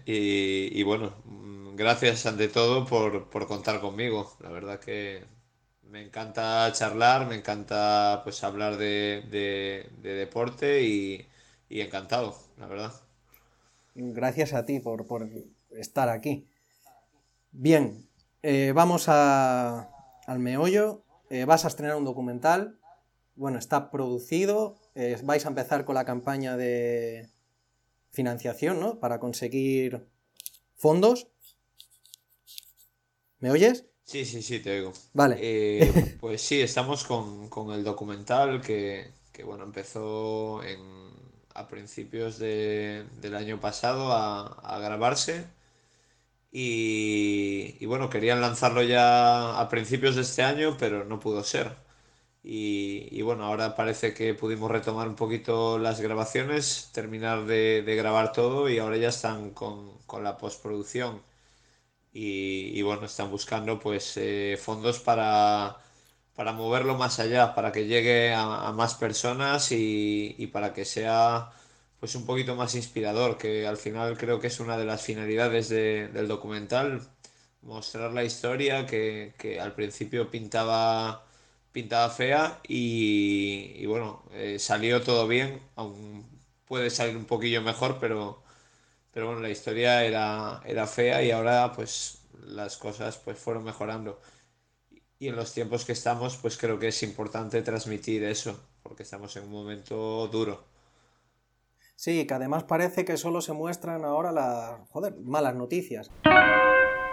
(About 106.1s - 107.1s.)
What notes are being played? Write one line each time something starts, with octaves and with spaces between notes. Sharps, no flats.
D#4
F#4
F#5
C5